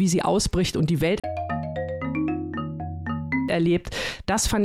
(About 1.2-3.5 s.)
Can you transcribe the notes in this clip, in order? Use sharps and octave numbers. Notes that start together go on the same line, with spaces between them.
F2 D#5
F5
D#3 A#3 F5
D#5
F2 C5
C5
D#3 A#3 C4
D#4
F2 F4
D#3 A#3
F2
D#3 A#3
C4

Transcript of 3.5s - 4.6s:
erlebt. Das fand